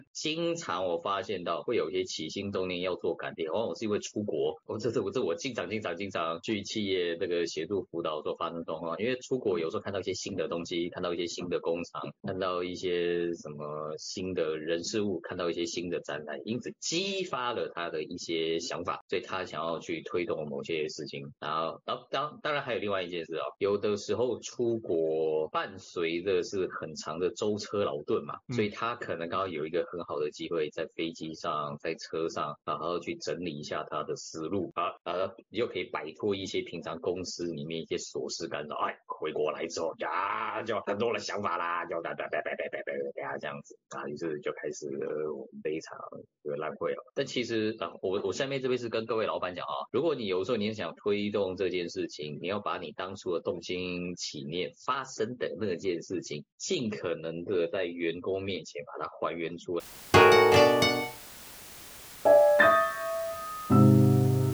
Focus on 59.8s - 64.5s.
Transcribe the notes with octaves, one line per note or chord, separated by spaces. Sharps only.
A2 D#4 F#4 G#4 A#4
F#5
B2 D4 D5
F#5
D5 E5 G#5
E5 C#6 D#6 G6 A6 A#6
G#2 C3 E6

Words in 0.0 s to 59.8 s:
经常我发现到会有一些起心动念要做改变，往往是因为出国。我这这我这我经常经常经常去企业这个协助辅导所发生状况，因为出国有时候看到一些新的东西，看到一些新的工厂，看到一些什么新的人事物，看到一些新的展览，因此激发了他的一些想法，所以他想要去推动某些事情。然后，然后当当然还有另外一件事啊，有的时候出国伴随的是很长的舟车劳顿嘛，所以他可能刚好有一个。很好的机会，在飞机上，在车上，然后去整理一下他的思路，啊，呃，你就可以摆脱一些平常公司里面一些琐事干扰。哎，回国来之后，呀，就很多的想法啦，就叭叭叭叭叭叭叭这样子，啊，于是就开始了我们这一场这个烂会了。但其实啊，我我下面这边是跟各位老板讲啊，如果你有时候你想推动这件事情，你要把你当初的动心起念发生的那件事情，尽可能的在员工面前把它还原出。